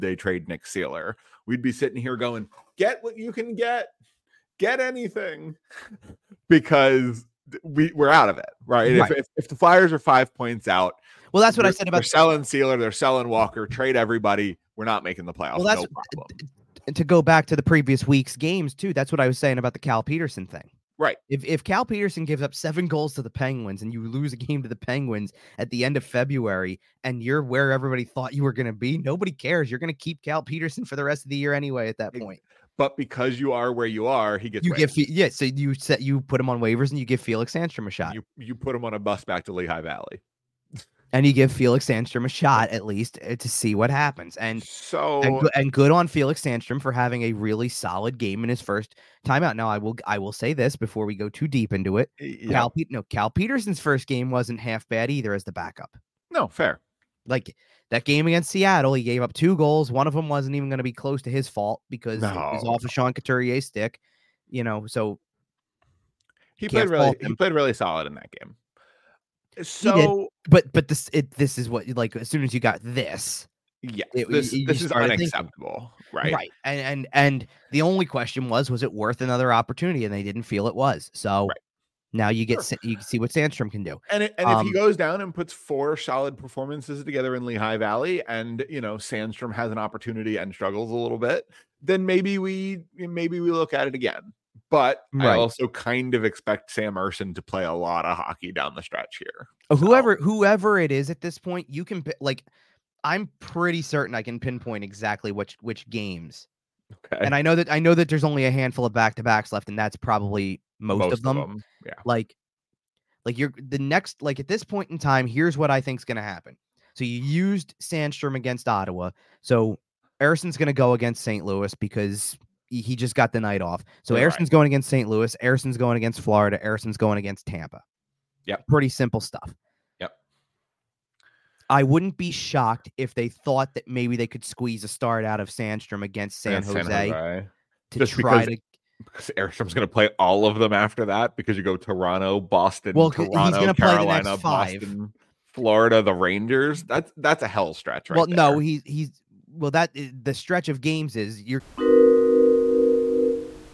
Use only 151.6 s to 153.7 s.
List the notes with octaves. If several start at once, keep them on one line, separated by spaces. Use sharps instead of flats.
C4 D#4 F#4 A#4 B4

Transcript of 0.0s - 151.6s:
they trade Nick Seeler. We'd be sitting here going, "Get what you can get, get anything," because we we're out of it, right? Right. If, if if the Flyers are five points out, Well, that's what I they're- said They're about selling Seeler. They're selling Walker. Trade everybody. We're not making the playoffs. Well, that's no problem. and to go back to the previous week's games too. That's what I was saying about the Cal Petersen thing. Right. If if Cal Petersen gives up seven goals to the Penguins and you lose a game to the Penguins at the end of February and you're where everybody thought you were going to be, nobody cares. You're going to keep Cal Petersen for the rest of the year anyway. At that point, But because you are where you are, he gets you give waived. Fe- yeah. So you set you put him on waivers and you give Felix Sandstrom a shot, you you put him on a bus back to Lehigh Valley. and you give Felix Sandstrom a shot at least uh, to see what happens. And So and, and good on Felix Sandstrom for having a really solid game in his first timeout. Now I will I will say this before we go too deep into it. yeah, Cal no Cal Petersen's first game wasn't half bad either as the backup. no fair. Like that game against Seattle, he gave up two goals. One of them wasn't even going to be close to his fault because it was off of Sean Couturier's stick. You know, so He played really he played really solid in that game. Uh, so but but this it this is what like as soon as you got this yeah, It- this, you- you is started thinking. unacceptable, right? right, and and and the only question was was it worth another opportunity and they didn't feel it was so Right. Now you get Sure. You can see what Sandstrom can do And it, and if he Um, goes down and puts four solid performances together in Lehigh Valley, and you know Sandstrom has an opportunity and struggles a little bit, then maybe we maybe we look at it again. But I also kind of expect Sam Ersson to play a lot of hockey down the stretch here. Uh, So- whoever whoever it is at this point, you can like. I'm pretty certain I can pinpoint exactly which which games, Okay, and I know that I know that there's only a handful of back to backs left, and that's probably most, of them. Yeah. Like, like you're the next like at this point in time. Here's what I think's going to happen. So you used Sandstrom against Ottawa. So Ersson's going to go against St. Louis because he just got the night off. So Right. Ersson's going against St. Louis. Ersson's going against Florida. Ersson's going against Tampa. Yep. Pretty simple stuff. Yep. I wouldn't be shocked if they thought that maybe they could squeeze a start out of Sandstrom against San, Against Jose, to Just try because to. Because Ersson's going to play all of them after that because you go Toronto, Boston, Well, Toronto, Carolina. Boston, Florida, the Rangers. That's that's a hell stretch, right? well, no, there. he's he's well. That eh, the stretch of games is you're